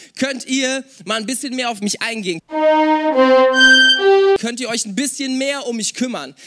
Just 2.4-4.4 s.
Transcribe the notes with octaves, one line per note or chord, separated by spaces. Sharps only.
D#4
C4
G6
G4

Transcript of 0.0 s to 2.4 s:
Könnt ihr mal ein bisschen mehr auf mich eingehen?